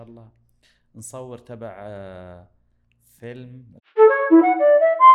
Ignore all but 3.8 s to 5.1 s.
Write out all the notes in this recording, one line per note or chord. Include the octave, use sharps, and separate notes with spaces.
A4
C#5
E4
F#5
D5
E5
C6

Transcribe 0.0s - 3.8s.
الله نصور تبع آه، فيلم